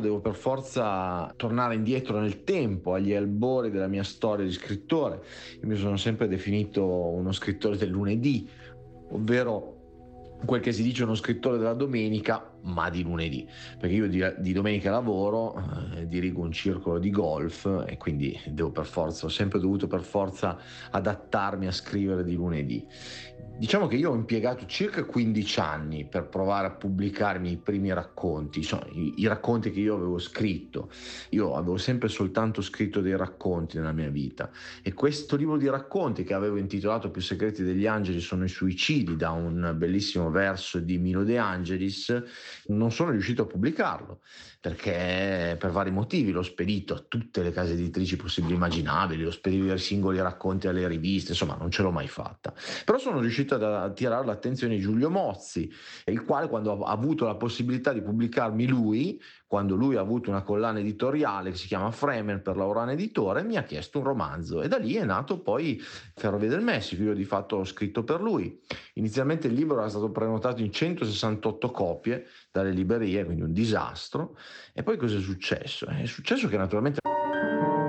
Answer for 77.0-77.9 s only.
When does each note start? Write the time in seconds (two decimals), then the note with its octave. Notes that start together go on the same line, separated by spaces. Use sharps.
77.05 D4 A#5
77.24 D4
77.33 G6
77.42 A3
77.61 D#3